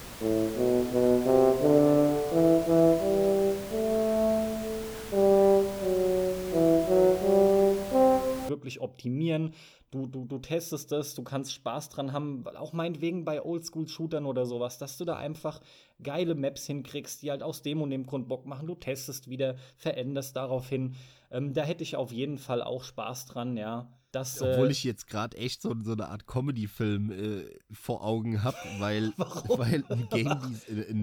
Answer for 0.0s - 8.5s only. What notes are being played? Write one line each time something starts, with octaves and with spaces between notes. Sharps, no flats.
A2
B2
B2
C3
D3
E3
E3
G3
A3
G3
F#3
E3
F#3
G3
C4